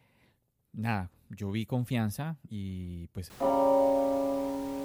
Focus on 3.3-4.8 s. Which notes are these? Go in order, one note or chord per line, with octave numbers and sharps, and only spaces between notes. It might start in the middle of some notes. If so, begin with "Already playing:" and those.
C#3 G3 A#5